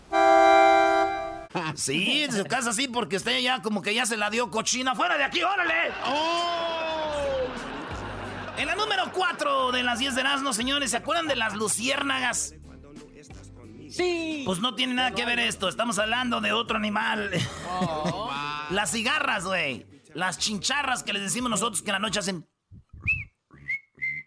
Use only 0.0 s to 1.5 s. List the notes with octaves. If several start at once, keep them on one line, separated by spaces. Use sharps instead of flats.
E4 G4 F5 G5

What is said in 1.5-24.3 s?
sí, en su casa sí, porque usted ya como que ya se la dio cochina. ¡Fuera de aquí, órale! En la número 4 de las 10 de Erasmo, señores, ¿se acuerdan de las luciérnagas? Sí. Pues no tiene nada que ver esto, estamos hablando de otro animal. las cigarras, güey. Las chincharras que les decimos nosotros que en la noche hacen...